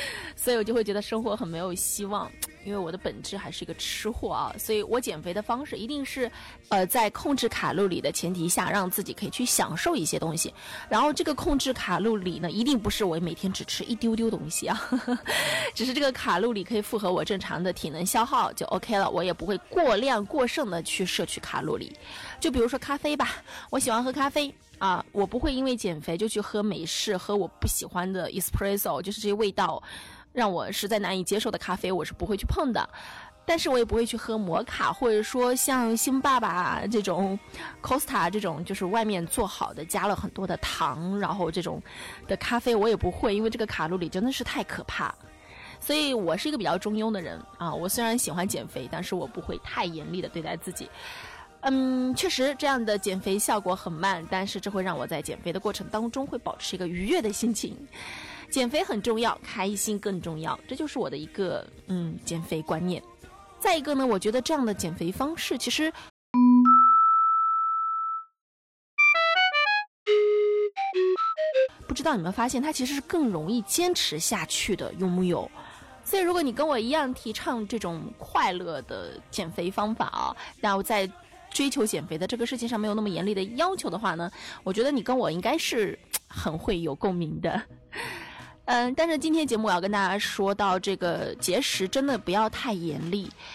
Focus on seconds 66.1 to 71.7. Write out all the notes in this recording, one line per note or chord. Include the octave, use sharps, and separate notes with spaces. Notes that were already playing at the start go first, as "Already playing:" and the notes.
B3
E6
D6
E5
F#5
D5
G#5
G#4
G5
F#4
E6
D#5
C5